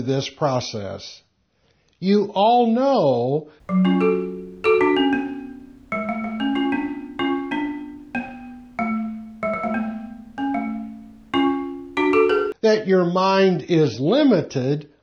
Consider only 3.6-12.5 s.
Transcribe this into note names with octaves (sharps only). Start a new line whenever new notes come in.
F#3
C#4 F4
F#4 A4
F#4 A4
D4 F#4
C#4
B3
G#3
A3
A3
C#4
C#4 F4
B3 D4
C#4 F4
B3 D4
B3
A3
G#3
G#3
A3
B3
C#4
A3
C#4 F4
D4 F#4
F#4 A4
G#4 B4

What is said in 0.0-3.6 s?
this process. You all know